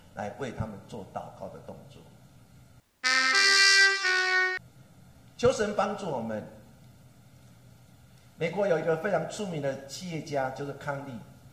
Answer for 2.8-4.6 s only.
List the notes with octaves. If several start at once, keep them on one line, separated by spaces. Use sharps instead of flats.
C4
G4
F#4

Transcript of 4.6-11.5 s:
求神帮助我们。美国有一个非常出名的企业家，就是康利，